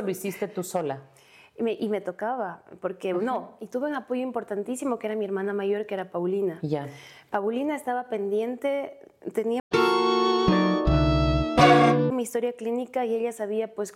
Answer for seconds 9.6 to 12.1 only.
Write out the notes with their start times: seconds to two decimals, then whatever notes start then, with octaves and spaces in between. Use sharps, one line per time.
9.73 A#3 F4 F#4 A4 A#4 C#6
10.48 F#3 D#4 D5
10.87 C2 D3 E5
11.58 D3 A3 A#3 D4 F4 B4 C#5